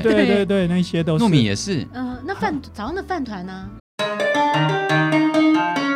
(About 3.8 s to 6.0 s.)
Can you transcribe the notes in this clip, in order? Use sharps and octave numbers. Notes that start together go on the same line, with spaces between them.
G#3
D5
D4
D#3
G4
D#3
D#4
D#4
F3
C#4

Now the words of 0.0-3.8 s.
对对对，那些都是。糯米也是。嗯，那饭早上的饭团呢？